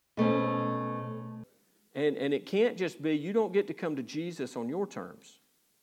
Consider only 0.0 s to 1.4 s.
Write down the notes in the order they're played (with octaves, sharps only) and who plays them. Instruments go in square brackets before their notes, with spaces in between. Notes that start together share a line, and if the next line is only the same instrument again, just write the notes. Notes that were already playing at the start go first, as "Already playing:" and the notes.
[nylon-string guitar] B2 A3 C4 C#4